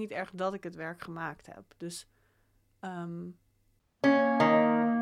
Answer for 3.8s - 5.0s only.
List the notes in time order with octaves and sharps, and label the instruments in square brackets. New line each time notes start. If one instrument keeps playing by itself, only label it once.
[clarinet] A#3 [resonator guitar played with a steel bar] C#4
[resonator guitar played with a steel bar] D#3